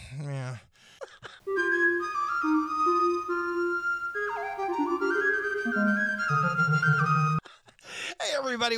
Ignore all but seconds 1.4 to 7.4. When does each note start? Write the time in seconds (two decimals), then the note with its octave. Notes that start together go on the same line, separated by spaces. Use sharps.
1.47 G4
1.57 F4 G6
1.71 G#6
2.00 D#6
2.15 D6
2.29 F6
2.42 D#4 D#6
2.54 D6
2.67 D#6
2.86 F4
3.28 F4 F6
4.14 G#4 G#6
4.29 A#5
4.37 F5
4.43 G5
4.57 G4 G5
4.68 F4
4.71 A#5
4.78 D4
4.87 F4 D6
5.00 G4 F6
5.11 G#4 G6
5.21 G4 G#6
5.30 G#4
5.32 G6
5.37 G4
5.43 G#4 G6
5.54 G#4
5.57 G6
5.65 A#3
5.72 G#3 F6
5.86 G6
5.97 G#6
6.07 G6
6.18 F6
6.29 D3 D#6
6.43 F3 F6
6.57 D#3 F6
6.67 D3
6.72 D#3 F6
6.83 D3 G6
6.93 F6
6.99 D#3 D6
7.04 D#6
7.15 D#3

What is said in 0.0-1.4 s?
Yeah.